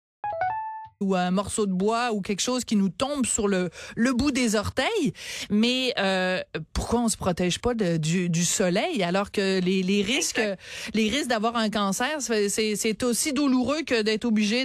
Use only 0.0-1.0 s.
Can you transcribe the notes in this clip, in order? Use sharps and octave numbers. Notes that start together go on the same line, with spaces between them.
G#5
E5
F#5
A5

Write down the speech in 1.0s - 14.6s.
ou un morceau de bois ou quelque chose qui nous tombe sur le le bout des orteils. Mais euh, pourquoi on se protège pas de, du, du soleil alors que les, les risques les risques d'avoir un cancer, c'est aussi douloureux que d'être obligé